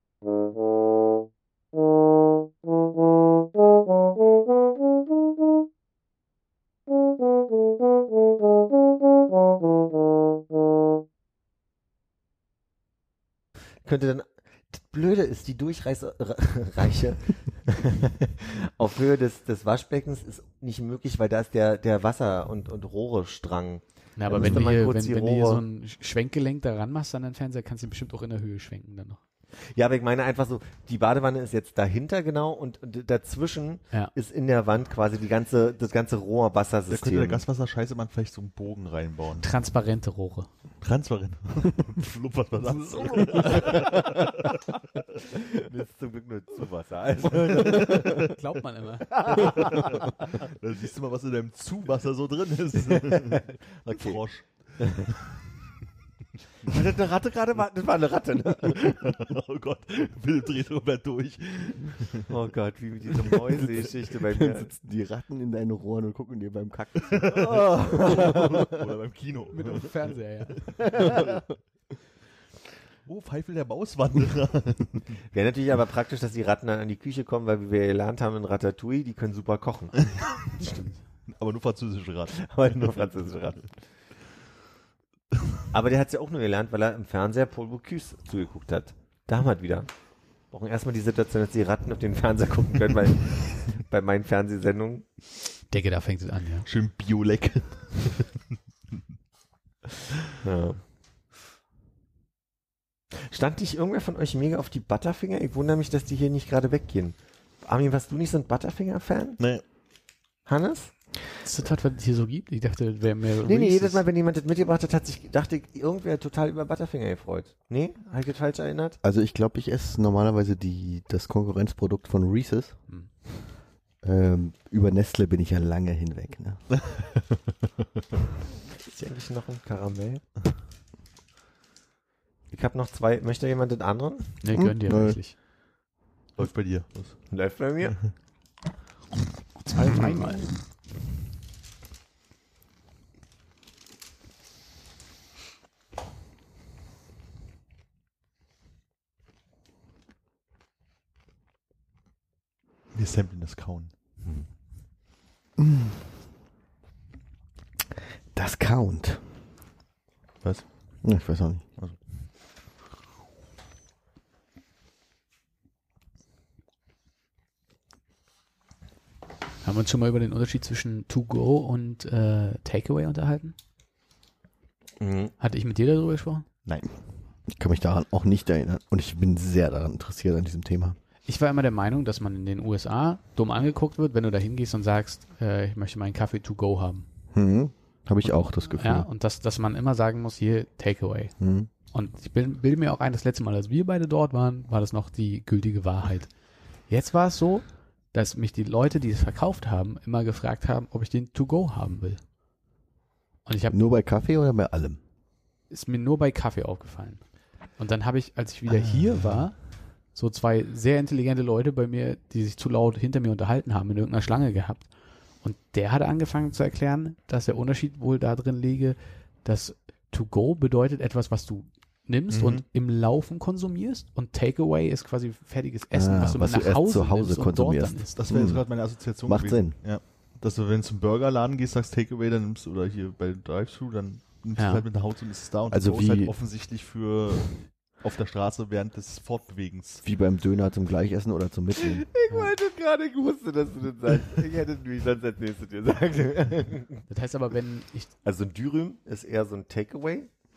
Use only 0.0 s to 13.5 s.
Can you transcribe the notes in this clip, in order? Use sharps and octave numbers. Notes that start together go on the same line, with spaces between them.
G#2
A2
D#3
E3
E3
G#3
F#3
A3
B3
C#4
D#4
D#4
C#4
B3
A3
B3
A3
G#3
C#4
C#4
F#3
E3
D#3
D#3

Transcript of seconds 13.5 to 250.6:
könnte dann, das Blöde ist, die Durchreiche auf Höhe des, des Waschbeckens ist nicht möglich, weil da ist der, der Wasser- und, und Rohrestrang. Na, aber Da wenn du, hier, wenn, wenn du hier so ein Schwenkgelenk daran machst an den Fernseher, kannst du ihn bestimmt auch in der Höhe schwenken dann noch. Ja, aber ich meine einfach so, die Badewanne ist jetzt dahinter genau und, dazwischen Ja. ist in der Wand quasi die ganze, das ganze Da könnte Rohrwassersystem. der Gaswasserscheiße man vielleicht so einen Bogen reinbauen. Transparente Rohre. Transparent. Fluppert was an. Das ist zum Glück nur Zuwasser. Also. Glaubt man immer. Da siehst du mal, was in deinem Zuwasser so drin ist. Okay. Frosch. War das eine Ratte gerade? War- Das war eine Ratte, ne? Oh Gott, Philipp dreht drüber durch. Oh Gott, wie diese Mäuse-Geschichte bei Dann mir. sitzen die Ratten in deinen Rohren und gucken dir beim Kacken. Oder beim Kino. Mit dem Fernseher, ja. Oh, Pfeifel der Mauswanderer. Wäre natürlich aber praktisch, dass die Ratten dann an die Küche kommen, weil wie wir gelernt haben in Ratatouille, die können super kochen. Stimmt. Aber nur französische Ratten. Aber nur französische Ratten. Aber der hat's ja auch nur gelernt, weil er im Fernseher Paul Bocuse zugeguckt hat. Da haben wir es wieder. Brauchen erstmal die Situation, dass die Ratten auf den Fernseher gucken können, weil bei meinen Fernsehsendungen. Decke, da fängt es an, ja. Schön Biolek. Ja. Stand dich irgendwer von euch mega auf die Butterfinger? Ich wundere mich, dass die hier nicht gerade weggehen. Armin, warst du nicht so ein Butterfinger-Fan? Nee. Hannes? Ist das was, was es hier so gibt? Ich dachte, das wäre mehr Nee, nee, jedes Mal, wenn jemand das mitgebracht hat, hat sich, dachte ich, irgendwer total über Butterfinger gefreut. Nee? Habe ich das falsch erinnert? Also ich glaube, ich esse normalerweise die, das Konkurrenzprodukt von Reese's. Hm. Ähm, über Nestle bin ich ja lange hinweg. Ne? Ist hier eigentlich noch ein Karamell? Ich habe noch zwei. Möchte jemand den anderen? Nee, gönn dir Hm? wirklich. Läuft bei dir. Was? Läuft bei mir. Zwei auf einmal. Wir samplen das Kauen. Das Count. Was? Ich weiß auch nicht. Also. Haben wir uns schon mal über den Unterschied zwischen To-Go und äh, Takeaway unterhalten? Mhm. Hatte ich mit dir darüber gesprochen? Nein. Ich kann mich daran auch nicht erinnern. Und ich bin sehr daran interessiert an diesem Thema. Ich war immer der Meinung, dass man in den USA dumm angeguckt wird, wenn du da hingehst und sagst, äh, ich möchte meinen Kaffee to go haben. Hm. Habe ich auch das Gefühl. Ja, und dass, dass man immer sagen muss, hier Takeaway. Hm. Und ich bilde bild mir auch ein, das letzte Mal, als wir beide dort waren, war das noch die gültige Wahrheit. Jetzt war es so, dass mich die Leute, die es verkauft haben, immer gefragt haben, ob ich den to go haben will. Und ich habe Nur bei Kaffee oder bei allem? ist mir nur bei Kaffee aufgefallen. Und dann habe ich, als ich wieder hier war, so zwei sehr intelligente Leute bei mir, die sich zu laut hinter mir unterhalten haben, in irgendeiner Schlange gehabt. Und der hatte angefangen zu erklären, dass der Unterschied wohl da drin liege, dass to go bedeutet etwas, was du nimmst Mhm. und im Laufen konsumierst und Takeaway ist quasi fertiges Essen, Ah, was du was du nach erst Hause, zu Hause nimmst und dort konsumierst. dann isst. Das wäre jetzt Hm. gerade meine Assoziation Macht gewesen. Ja. Dass du, wenn du zum Burgerladen gehst, sagst Takeaway, dann nimmst du, oder hier bei Drive-Thru, dann nimmst Ja. du halt mit nach Hause und ist es da und Also das ist halt offensichtlich für auf der Straße während des Fortbewegens. Wie beim Döner zum Gleichessen oder zum Mitnehmen. Ich wollte gerade, ich wusste, dass du das sagst. Ich hätte es nämlich sonst als nächstes dir sagen. Das heißt aber, wenn ich, Also ein Dürüm ist eher so ein Takeaway.